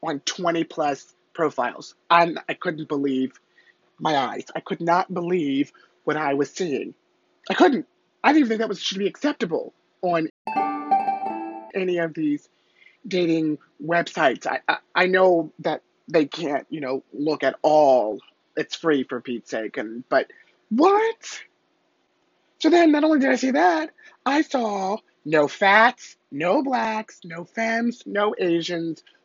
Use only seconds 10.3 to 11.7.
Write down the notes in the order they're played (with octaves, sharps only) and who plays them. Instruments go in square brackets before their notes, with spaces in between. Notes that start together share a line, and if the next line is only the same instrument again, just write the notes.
[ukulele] A5
D4 A4 G5
G5
A5
G5
E4 A4 A5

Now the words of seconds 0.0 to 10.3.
on 20 plus profiles. And I couldn't believe my eyes. I could not believe what I was seeing. I couldn't. I didn't think that was should be acceptable on